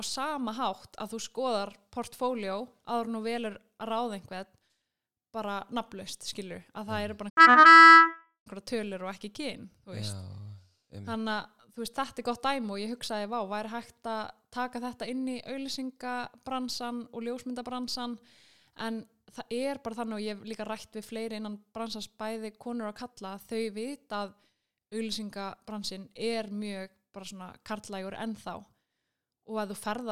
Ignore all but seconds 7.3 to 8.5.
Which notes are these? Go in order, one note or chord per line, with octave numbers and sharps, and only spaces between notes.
E4
B3
D#4
E4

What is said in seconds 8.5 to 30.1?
einhverja tölur og ekki kyn þú veist. Já, einmitt. þannig að þú veist þetta er gott dæmi og ég hugsaði vá, væri hægt að taka þetta inn í auðlýsingabransan og ljósmyndabransan en það er bara þannig og ég hef líka rætt við fleiri innan bransans bæði konur að kalla að þau vita að auðlýsingabransin er mjög bara svona karlægur ennþá. Og að þú ferð